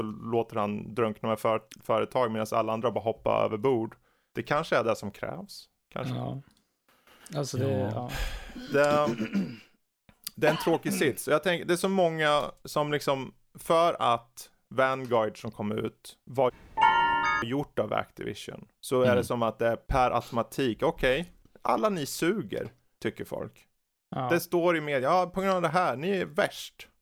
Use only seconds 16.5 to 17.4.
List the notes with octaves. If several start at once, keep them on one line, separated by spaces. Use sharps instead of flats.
A5
A#5 C6 F6 A6 C#7 F7
D#6 G#6 C#7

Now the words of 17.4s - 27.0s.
gjort av Activision, så är Mm. det som att det är per automatik, okej, alla ni suger, tycker folk. Ja. Det står i media, ja på grund av det här, ni är värst.